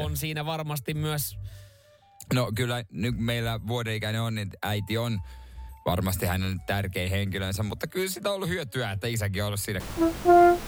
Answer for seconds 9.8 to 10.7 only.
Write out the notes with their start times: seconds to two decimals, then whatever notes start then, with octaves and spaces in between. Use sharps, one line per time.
9.97 E4
10.25 F4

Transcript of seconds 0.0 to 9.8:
on siinä varmasti myös No kyllä nyt meillä vuodenikäinen on, niin äiti on varmasti hänen tärkein henkilönsä, mutta kyllä sitä on ollut hyötyä, että isäkin on ollut siinä